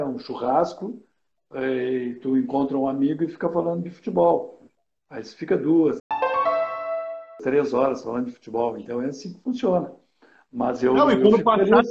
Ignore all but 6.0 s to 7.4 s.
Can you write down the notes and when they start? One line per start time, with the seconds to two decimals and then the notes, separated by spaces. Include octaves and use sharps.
6.11 A5
6.22 C5
6.34 C#6
6.45 E5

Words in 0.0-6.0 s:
a um churrasco é, e tu encontra um amigo e fica falando de futebol. Aí você fica duas,